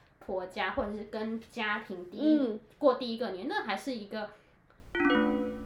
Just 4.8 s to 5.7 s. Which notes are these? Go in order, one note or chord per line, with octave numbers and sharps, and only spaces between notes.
F4
D4
C#4
B4
A3